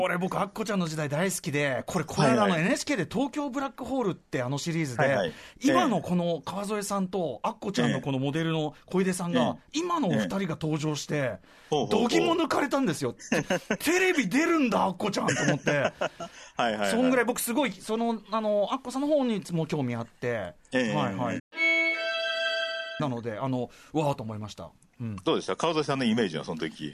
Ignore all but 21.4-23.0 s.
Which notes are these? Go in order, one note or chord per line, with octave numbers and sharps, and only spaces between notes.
E4 C#7
E5 G6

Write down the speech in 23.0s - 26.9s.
なので、あの、うわーと思いました。うん。どうでした？川添さんのイメージはその時。